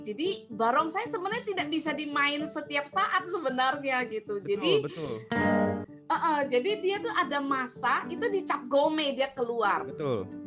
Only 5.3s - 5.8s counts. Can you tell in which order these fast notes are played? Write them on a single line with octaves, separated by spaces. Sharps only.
A#3 G2 G#3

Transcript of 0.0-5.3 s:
Jadi barongsai sebenarnya tidak bisa dimain setiap saat sebenarnya gitu. betul Jadi betul